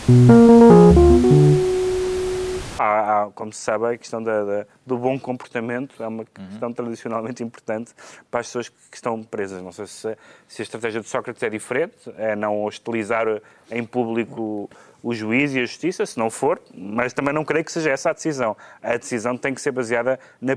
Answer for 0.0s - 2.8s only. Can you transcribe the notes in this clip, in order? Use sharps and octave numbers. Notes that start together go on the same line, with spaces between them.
B2
A#3 A#4
A#3
A#4
F3 G#4
D2
F4
B3
F#4
D3